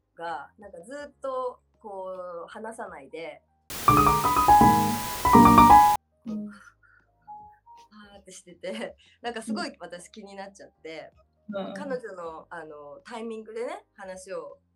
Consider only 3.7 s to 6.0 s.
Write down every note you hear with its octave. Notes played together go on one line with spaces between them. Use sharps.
D3 G#3 D4 D6
D#6
A#5 D6
B5 D#6
B5 D#6
G#5 B5
G#2 D#3 A#3 G#5 B5
B5
A#2 F#3 A#3 D4 A#5 D6
A#5 D6
A#5 D6
G#5 B5